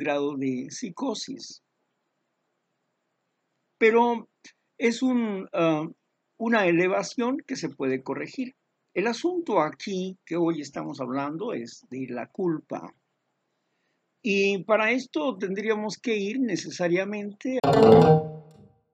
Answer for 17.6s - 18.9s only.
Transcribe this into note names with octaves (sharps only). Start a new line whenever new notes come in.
C#3
A3
A2
E2
D#3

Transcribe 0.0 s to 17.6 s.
grado de psicosis. Pero es ah, una elevación que se puede corregir. El asunto aquí que hoy estamos hablando es de la culpa. Y para esto tendríamos que ir necesariamente